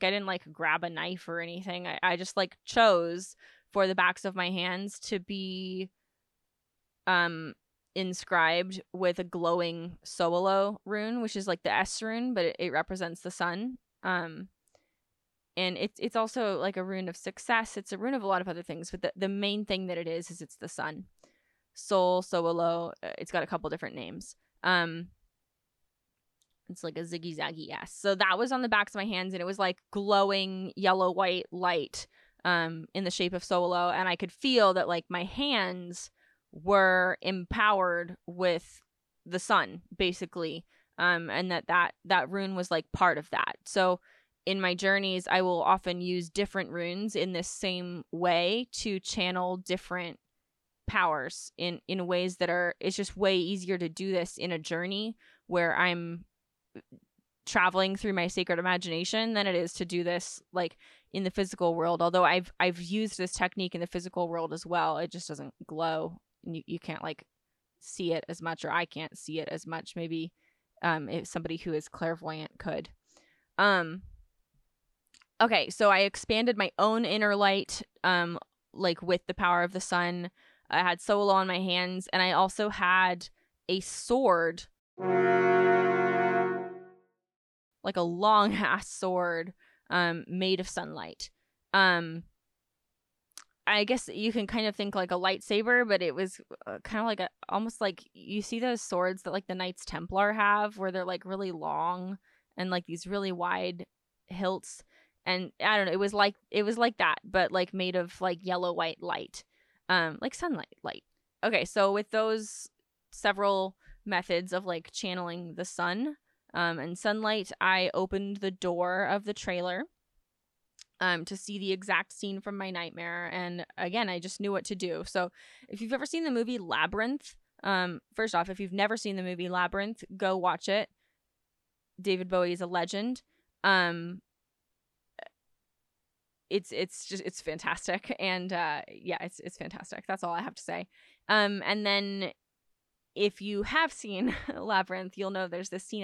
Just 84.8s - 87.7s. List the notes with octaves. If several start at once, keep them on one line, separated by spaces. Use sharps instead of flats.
C#3 F#3 A#3 F4 F#4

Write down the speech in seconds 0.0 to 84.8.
I didn't like grab a knife or anything. I, I just like chose for the backs of my hands to be um inscribed with a glowing Sowilo rune, which is like the S rune, but it, it represents the sun. Um, and it's it's also like a rune of success. It's a rune of a lot of other things, but the, the main thing that it is is it's the sun. Soul, Sowilo, uh, it's got a couple different names. Um it's like a ziggy zaggy yes. So that was on the backs of my hands and it was like glowing yellow white light um in the shape of Sowilo and I could feel that like my hands were empowered with the sun basically um and that that that rune was like part of that. So in my journeys, I will often use different runes in this same way to channel different powers in in ways that are it's just way easier to do this in a journey where I'm traveling through my sacred imagination than it is to do this like in the physical world although I've I've used this technique in the physical world as well it just doesn't glow you, you can't like see it as much or I can't see it as much maybe um if somebody who is clairvoyant could um Okay, so I expanded my own inner light, um, like with the power of the sun. I had Sowilo on my hands, and I also had a sword,